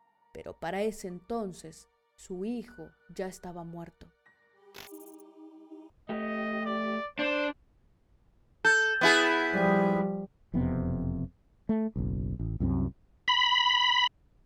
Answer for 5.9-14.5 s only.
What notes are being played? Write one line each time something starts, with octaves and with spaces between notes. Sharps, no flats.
A3 G4 D#5
D5
D4 C5
A4 G6
B3 E4 G#4
F3 G3
E1 F2 C3 B3
A3
F#1 B1
A1
C2 F#2 C4
B5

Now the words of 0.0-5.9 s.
pero para ese entonces su hijo ya estaba muerto.